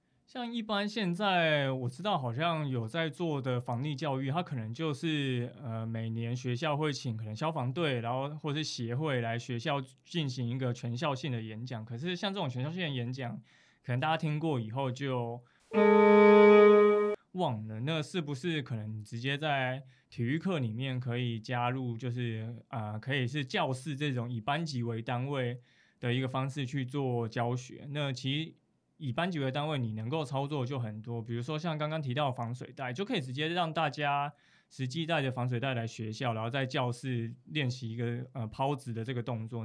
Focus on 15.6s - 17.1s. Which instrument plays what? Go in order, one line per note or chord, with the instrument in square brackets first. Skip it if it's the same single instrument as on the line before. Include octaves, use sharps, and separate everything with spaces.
[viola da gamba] G#3 [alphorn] A4